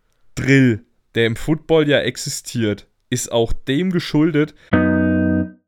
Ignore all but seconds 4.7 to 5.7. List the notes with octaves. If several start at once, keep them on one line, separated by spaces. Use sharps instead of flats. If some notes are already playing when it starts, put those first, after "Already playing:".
F#2 B3 D#4